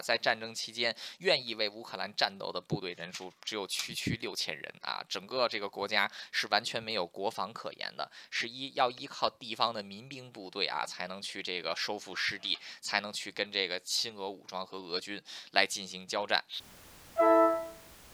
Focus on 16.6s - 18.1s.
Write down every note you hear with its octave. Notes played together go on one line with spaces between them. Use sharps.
E4 A4 E5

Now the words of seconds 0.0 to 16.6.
在战争期间，愿意为乌克兰战斗的部队人数只有区区六千人啊。整个这个国家是完全没有国防可言的，是依要依靠地方的。的民兵部队啊，才能去这个收复失地，才能去跟这个亲俄武装和俄军来进行交战